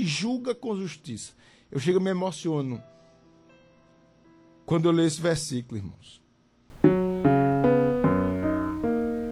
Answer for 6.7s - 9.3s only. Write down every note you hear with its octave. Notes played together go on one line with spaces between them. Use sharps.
F#3
C#3
B3
F#2
D#4
A#3